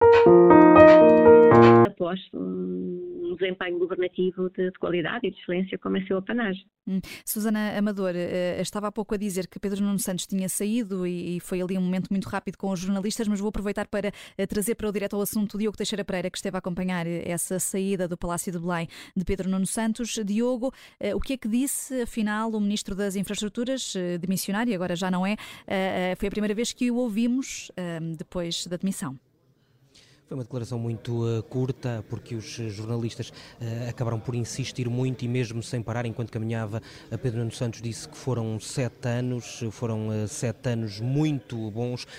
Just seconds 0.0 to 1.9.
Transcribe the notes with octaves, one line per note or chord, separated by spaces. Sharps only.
A#4
F3
D#4
D#5
A#3
A#4
A#2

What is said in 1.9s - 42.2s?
após um desempenho governativo de, de, qualidade e de excelência, como é seu apanagem. Hum. Susana Amador, eh, estava há pouco a dizer que Pedro Nuno Santos tinha saído e, foi ali um momento muito rápido com os jornalistas, mas vou aproveitar para eh, trazer para o direto ao assunto Diogo Teixeira Pereira, que esteve a acompanhar eh, essa saída do Palácio de Belém de Pedro Nuno Santos. Diogo, eh, o que é que disse, afinal, o Ministro das Infraestruturas, de missionário, agora já não é, foi a primeira vez que o ouvimos depois da demissão. Foi uma declaração muito uh, curta, porque os jornalistas uh, acabaram por insistir muito e mesmo sem parar, enquanto caminhava, Pedro Nuno Santos disse que foram sete anos, foram uh, sete anos muito bons,